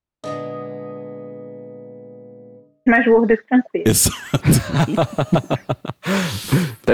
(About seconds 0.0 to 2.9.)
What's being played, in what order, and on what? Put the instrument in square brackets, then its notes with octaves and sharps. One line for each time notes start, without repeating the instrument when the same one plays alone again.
[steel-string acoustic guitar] A#2 G#3 B3 [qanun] D3 D4 [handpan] D#5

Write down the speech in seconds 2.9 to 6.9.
mais gordo e tranquilo. Exato. tá